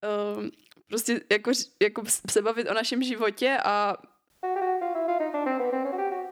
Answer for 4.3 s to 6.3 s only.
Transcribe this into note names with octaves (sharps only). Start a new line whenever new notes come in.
F#4
G4
F#4
F4
E4
F4
D#4
D4
C4
B3
C4
C#4
F#4
G4
F#4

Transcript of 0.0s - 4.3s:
uh, prostě jako, jako se bavit o našem životě a